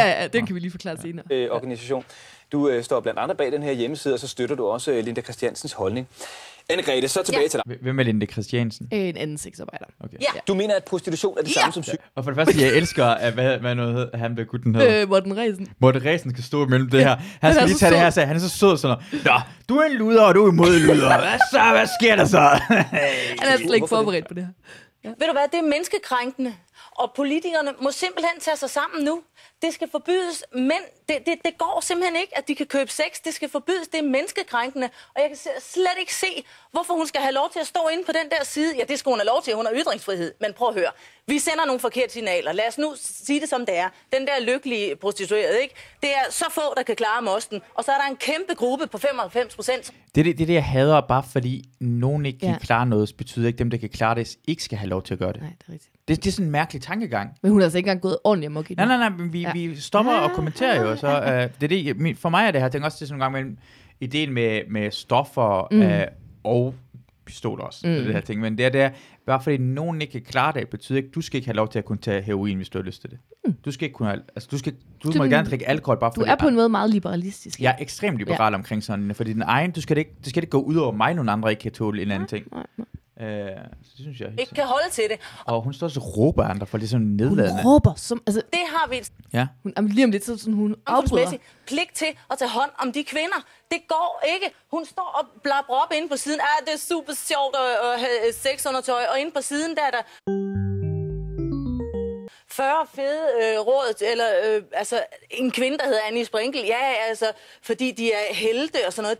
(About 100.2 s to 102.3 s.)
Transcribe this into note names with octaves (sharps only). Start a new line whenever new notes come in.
G3 G4
G2
D#3
G#1
C#3 E4
C#4
D#2 B3
A#4
G3 A#4